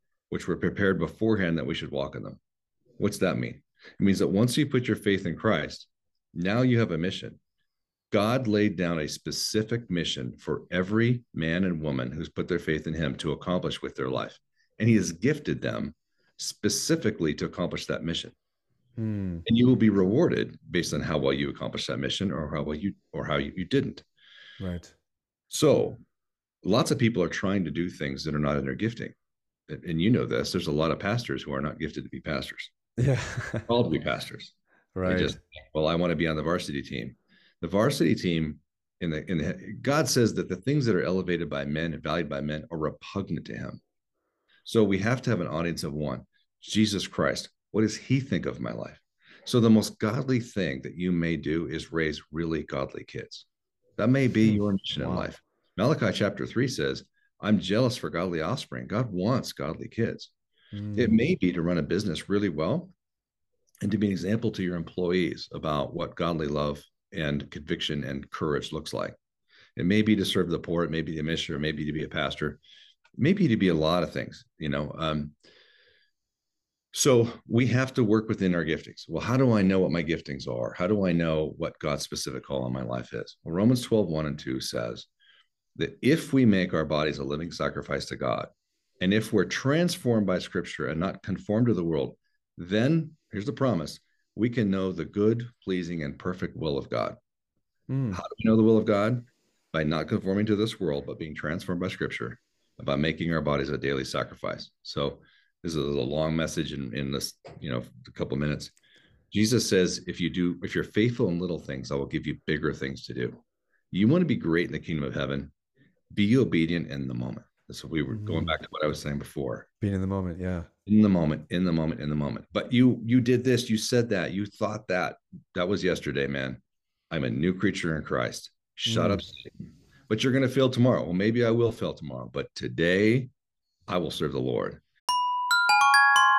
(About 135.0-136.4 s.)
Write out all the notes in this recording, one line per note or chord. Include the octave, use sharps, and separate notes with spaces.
B5
F6
G#5
C#6
G#6
C6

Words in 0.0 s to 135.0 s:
which were prepared beforehand that we should walk in them. What's that mean? It means that once you put your faith in Christ, now you have a mission. God laid down a specific mission for every man and woman who's put their faith in him to accomplish with their life. And he has gifted them specifically to accomplish that mission. Hmm. And you will be rewarded based on how well you accomplish that mission or how well you or how you, you didn't. Right. So lots of people are trying to do things that are not in their gifting. And you know this, there's a lot of pastors who are not gifted to be pastors. Yeah. Called to be pastors. right. Just, well, I want to be on the varsity team. The varsity team in the in the God says that the things that are elevated by men and valued by men are repugnant to him. So we have to have an audience of one. Jesus Christ. What does he think of my life? So the most godly thing that you may do is raise really godly kids. That may be your mission in life. Malachi chapter 3 says, I'm jealous for godly offspring. God wants godly kids. Hmm. It may be to run a business really well and to be an example to your employees about what godly love and conviction and courage looks like. It may be to serve the poor, it may be the minister, it may be to be a pastor, maybe to be a lot of things, you know. Um, so we have to work within our giftings. Well, how do I know what my giftings are? How do I know what God's specific call on my life is? Well, Romans 12, 1 and 2 says that if we make our bodies a living sacrifice to God, and if we're transformed by scripture and not conformed to the world, then here's the promise we can know the good, pleasing, and perfect will of God. Hmm. How do we know the will of God? By not conforming to this world, but being transformed by scripture, by making our bodies a daily sacrifice. So this is a long message in, in this, you know, a couple of minutes. Jesus says, if you do, if you're faithful in little things, I will give you bigger things to do. You want to be great in the kingdom of heaven, be obedient in the moment. So we were going back to what I was saying before Being in the moment. Yeah. in the moment in the moment in the moment but you you did this you said that you thought that that was yesterday man i'm a new creature in christ shut Mm. up Satan. but you're going to fail tomorrow well maybe i will fail tomorrow but today i will serve the lord